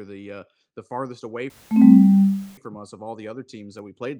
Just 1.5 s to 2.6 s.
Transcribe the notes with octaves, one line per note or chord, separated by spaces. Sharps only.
A3
C4
G3